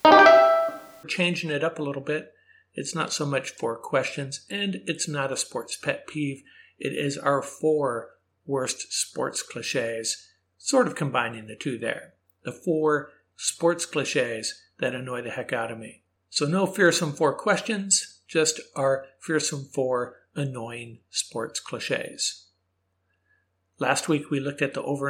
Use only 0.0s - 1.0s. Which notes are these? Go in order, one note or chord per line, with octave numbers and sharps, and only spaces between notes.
D#4
G4
G5
E5